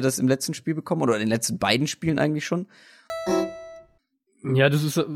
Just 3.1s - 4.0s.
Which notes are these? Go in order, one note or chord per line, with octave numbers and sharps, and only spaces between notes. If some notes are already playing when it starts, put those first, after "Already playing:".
Already playing: E5
F#3 C4 E4